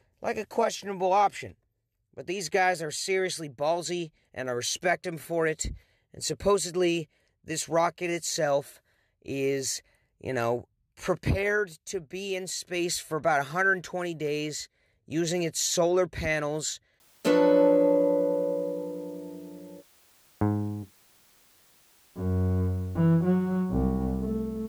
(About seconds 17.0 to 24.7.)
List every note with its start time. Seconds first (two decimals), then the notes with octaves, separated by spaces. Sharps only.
17.25 F#2 F3 D4 A4 B4 C#5
20.41 G#2
22.16 F#2
22.95 E3
23.24 F#3
23.70 C2
24.20 A3